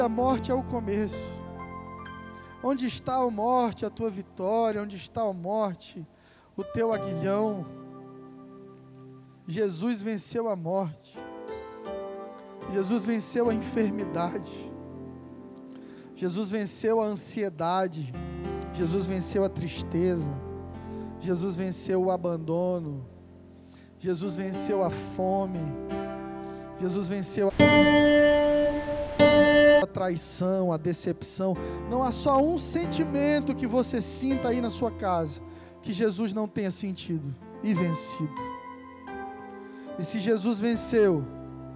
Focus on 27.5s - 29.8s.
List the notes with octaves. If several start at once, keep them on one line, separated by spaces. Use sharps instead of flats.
D4
D4